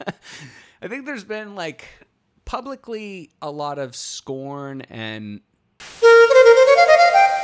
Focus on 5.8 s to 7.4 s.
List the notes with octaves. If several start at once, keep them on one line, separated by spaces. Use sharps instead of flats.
A#4
C#5
C5
A#4
C5
C#5
F5
D#5
F5
G5